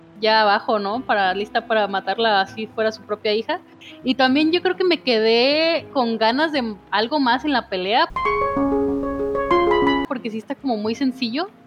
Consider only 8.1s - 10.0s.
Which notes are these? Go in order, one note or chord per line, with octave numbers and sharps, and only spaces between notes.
C6
G#4 C#6
C#5
C#4
G#4
C#4
C#5
G#4
C#5
F4 C6
G#4 B5
C#4 B5